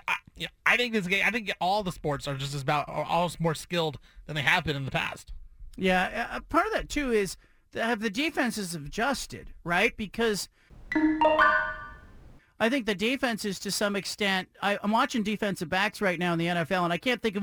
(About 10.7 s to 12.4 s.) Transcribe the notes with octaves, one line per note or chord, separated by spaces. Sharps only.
D#4 B6
D#5 A#5
C6 D6 F#6 G6 A6